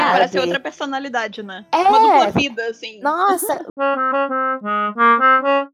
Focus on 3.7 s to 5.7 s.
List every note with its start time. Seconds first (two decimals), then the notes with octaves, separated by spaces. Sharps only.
3.79 C#4
3.96 C4
4.12 C#4
4.29 C4
4.63 G#3
4.98 A#3
5.20 C4
5.43 C#4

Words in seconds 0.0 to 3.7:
Sabe? Parece outra personalidade, né? É. Uma dupla vida, assim. Nossa,